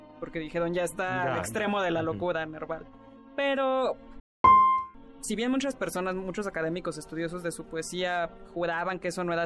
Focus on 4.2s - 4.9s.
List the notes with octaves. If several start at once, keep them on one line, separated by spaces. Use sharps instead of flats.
C6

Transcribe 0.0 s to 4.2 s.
Porque dijeron, ya está Ya, al ya. extremo de la locura, Nerval. Pero